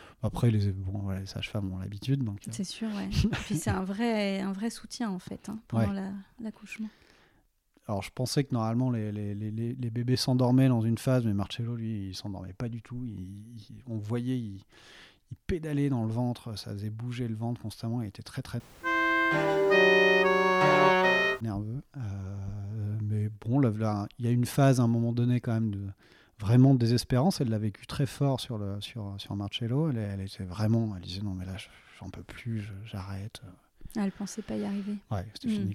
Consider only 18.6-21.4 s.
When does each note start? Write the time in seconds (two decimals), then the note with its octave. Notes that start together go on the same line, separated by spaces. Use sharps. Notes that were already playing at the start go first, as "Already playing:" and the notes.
18.84 E4 C5
19.31 D#3 G3 D4
19.71 F#3 D#5
20.24 C#5
20.61 G2 D3 F4
21.03 C3 A3 D#5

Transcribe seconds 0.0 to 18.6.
Après, les, bon, voilà, les sages-femmes ont l'habitude. C'est sûr, ouais. et puis c'est un vrai, un vrai soutien en fait hein, pendant l'accouchement. Alors je pensais que normalement les, les, les, les bébés s'endormaient dans une phase, mais Marcello, lui, il s'endormait pas du tout. Il, on voyait, il, il, pédalait dans le ventre, ça faisait bouger le ventre constamment, il était très très